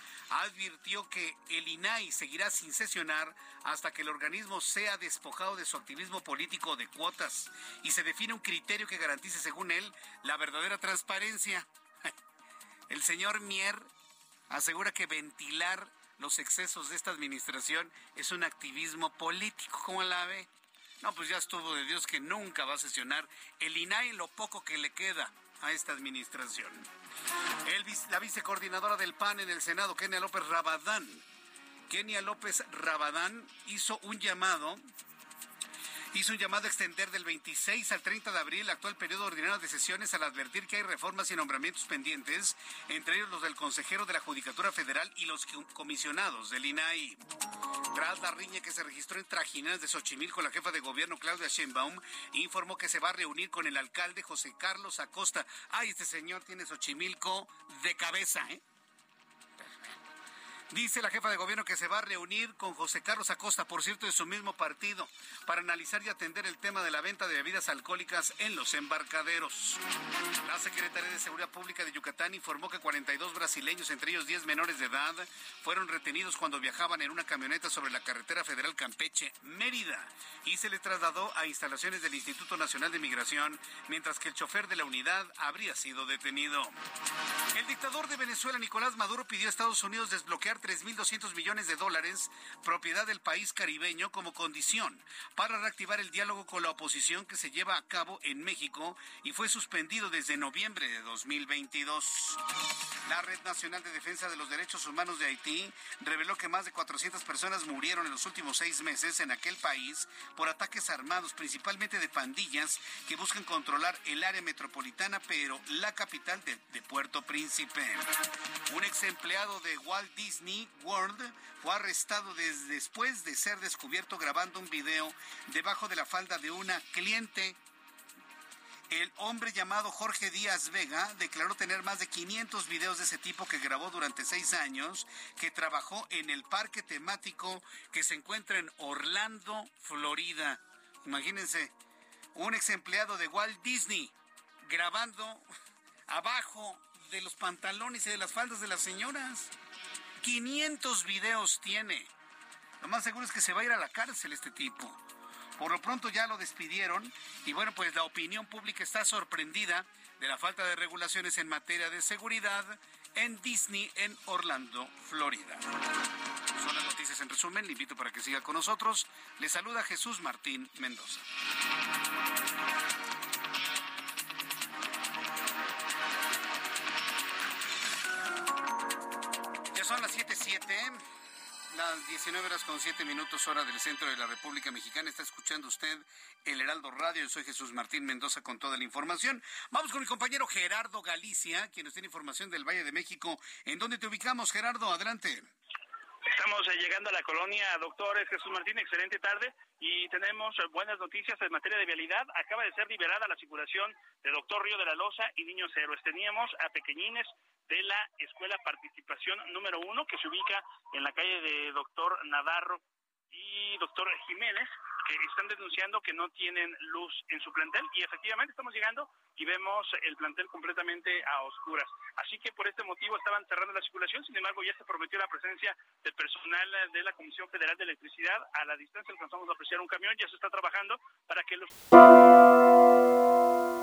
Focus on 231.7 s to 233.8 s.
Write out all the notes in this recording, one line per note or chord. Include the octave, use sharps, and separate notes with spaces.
B3 F4 D5 E5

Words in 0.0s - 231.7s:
advirtió que el INAI seguirá sin sesionar hasta que el organismo sea despojado de su activismo político de cuotas y se define un criterio que garantice, según él, la verdadera transparencia. El señor Mier asegura que ventilar los excesos de esta administración es un activismo político. ¿Cómo la ve? No, pues ya estuvo de Dios que nunca va a sesionar el INAI lo poco que le queda a esta administración. El, la vicecoordinadora del PAN en el Senado, Kenia López Rabadán. Kenia López Rabadán hizo un llamado hizo un llamado a extender del 26 al 30 de abril el actual periodo ordinario de sesiones al advertir que hay reformas y nombramientos pendientes, entre ellos los del consejero de la Judicatura Federal y los comisionados del INAI. Tras la riña que se registró en Trajinas de Xochimilco, la jefa de gobierno Claudia Sheinbaum informó que se va a reunir con el alcalde José Carlos Acosta. Ay, este señor tiene Xochimilco de cabeza, ¿eh? Dice la jefa de gobierno que se va a reunir con José Carlos Acosta, por cierto, de su mismo partido, para analizar y atender el tema de la venta de bebidas alcohólicas en los embarcaderos. La Secretaría de Seguridad Pública de Yucatán informó que 42 brasileños, entre ellos 10 menores de edad, fueron retenidos cuando viajaban en una camioneta sobre la carretera federal Campeche-Mérida y se les trasladó a instalaciones del Instituto Nacional de Migración, mientras que el chofer de la unidad habría sido detenido. El dictador de Venezuela, Nicolás Maduro, pidió a Estados Unidos desbloquear 3.200 millones de dólares, propiedad del país caribeño, como condición para reactivar el diálogo con la oposición que se lleva a cabo en México y fue suspendido desde noviembre de 2022. La Red Nacional de Defensa de los Derechos Humanos de Haití reveló que más de 400 personas murieron en los últimos seis meses en aquel país por ataques armados, principalmente de pandillas que buscan controlar el área metropolitana, pero la capital de, Puerto Príncipe. Un ex empleado de Walt Disney World fue arrestado después de ser descubierto grabando un video debajo de la falda de una cliente. El hombre llamado Jorge Díaz Vega declaró tener más de 500 videos de ese tipo que grabó durante seis años, que trabajó en el parque temático que se encuentra en Orlando, Florida. Imagínense, un ex empleado de Walt Disney grabando abajo de los pantalones y de las faldas de las señoras. 500 videos tiene. Lo más seguro es que se va a ir a la cárcel este tipo. Por lo pronto ya lo despidieron y bueno, pues la opinión pública está sorprendida de la falta de regulaciones en materia de seguridad en Disney en Orlando, Florida. Son las noticias en resumen, le invito para que siga con nosotros. Le saluda Jesús Martín Mendoza. Son las 7.7, las 19 horas con 7 minutos hora del centro de la República Mexicana. Está escuchando usted el Heraldo Radio. Yo soy Jesús Martín Mendoza con toda la información. Vamos con mi compañero Gerardo Galicia, quien nos tiene información del Valle de México. ¿En dónde te ubicamos, Gerardo? Adelante. Estamos eh, llegando a la colonia Doctores Jesús Martín, excelente tarde y tenemos eh, buenas noticias en materia de vialidad. Acaba de ser liberada la circulación de Doctor Río de la Loza y Niños Héroes. Teníamos a pequeñines de la Escuela Participación número uno, que se ubica en la calle de Doctor Navarro y Doctor Jiménez, que están denunciando que no tienen luz en su plantel. Y efectivamente estamos llegando y vemos el plantel completamente a oscuras. Así que por este motivo estaban cerrando la circulación, sin embargo ya se prometió la presencia del personal de la Comisión Federal de Electricidad. A la distancia alcanzamos a apreciar un camión, ya se está trabajando para que los